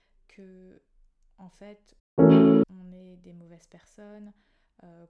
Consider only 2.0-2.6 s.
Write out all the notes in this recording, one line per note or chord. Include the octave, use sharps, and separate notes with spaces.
E3 A3 C#4 F#4 A#4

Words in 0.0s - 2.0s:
que en fait